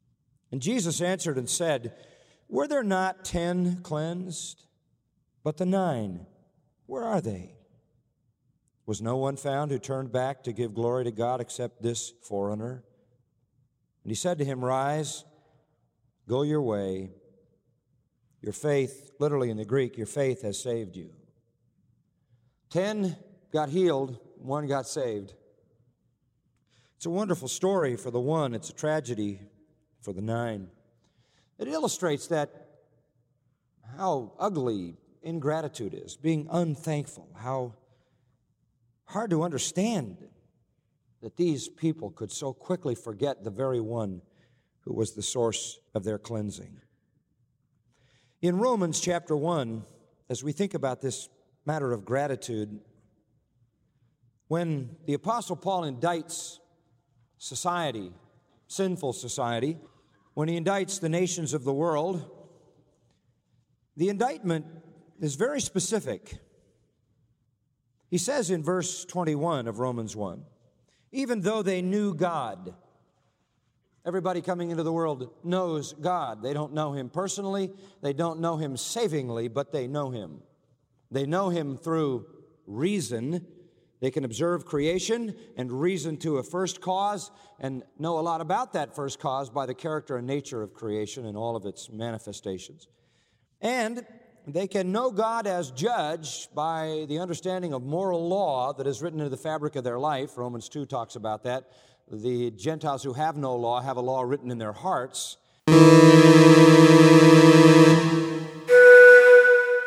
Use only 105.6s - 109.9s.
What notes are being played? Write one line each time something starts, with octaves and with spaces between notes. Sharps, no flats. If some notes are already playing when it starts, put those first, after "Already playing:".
D#3 E3
B4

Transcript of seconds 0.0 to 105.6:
And Jesus answered and said, Were there not ten cleansed? But the nine, where are they? Was no one found who turned back to give glory to God except this foreigner? And he said to him, Rise, go your way. Your faith, literally in the Greek, your faith has saved you. Ten got healed, one got saved. It's a wonderful story for the one, it's a tragedy for the nine. It illustrates that how ugly ingratitude is, being unthankful, how hard to understand that these people could so quickly forget the very one who was the source of their cleansing. In Romans chapter 1, as we think about this matter of gratitude, when the Apostle Paul indicts society, sinful society, when he indicts the nations of the world, the indictment is very specific. He says in verse 21 of Romans 1, even though they knew God, everybody coming into the world knows God. They don't know Him personally, they don't know Him savingly, but they know Him. They know Him through reason. They can observe creation and reason to a first cause and know a lot about that first cause by the character and nature of creation and all of its manifestations. And they can know God as judge by the understanding of moral law that is written into the fabric of their life. Romans 2 talks about that. The Gentiles who have no law have a law written in their hearts